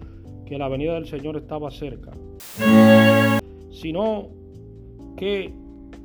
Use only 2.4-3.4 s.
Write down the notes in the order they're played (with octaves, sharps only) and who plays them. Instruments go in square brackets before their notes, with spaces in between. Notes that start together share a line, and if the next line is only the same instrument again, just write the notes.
[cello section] A2 [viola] C#4 C#5